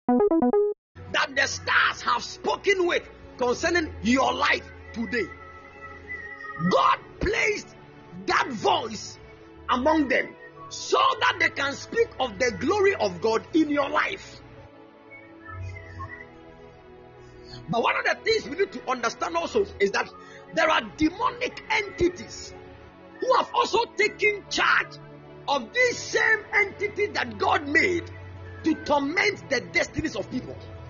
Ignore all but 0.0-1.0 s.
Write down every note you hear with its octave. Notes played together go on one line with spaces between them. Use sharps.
B3
G#4
E4
B3
G#4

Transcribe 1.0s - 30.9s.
that the stars have spoken with concerning your life today. God placed that voice among them so that they can speak of the glory of God in your life. But one of the things we need to understand also is that there are demonic entities who have also taken charge of this same entity that God made to torment the destinies of people.